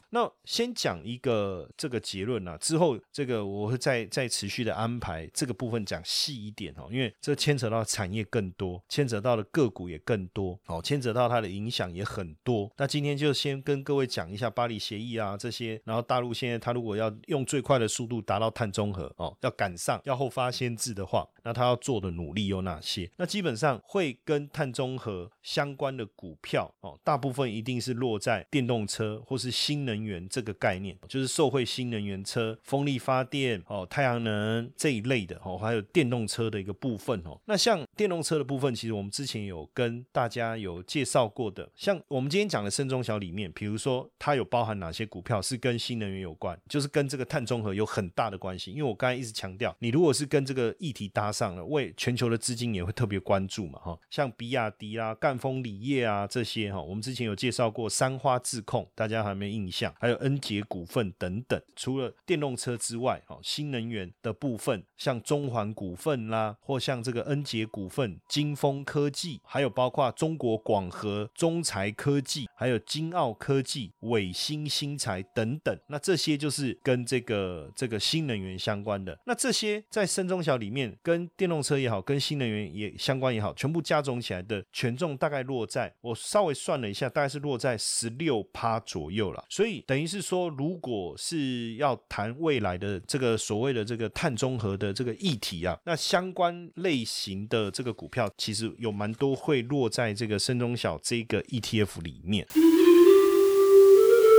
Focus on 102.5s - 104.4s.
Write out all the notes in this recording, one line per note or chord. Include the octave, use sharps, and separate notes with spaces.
D#4
E4
E4
F#4
F4
F4
G4
A4
A#4
A4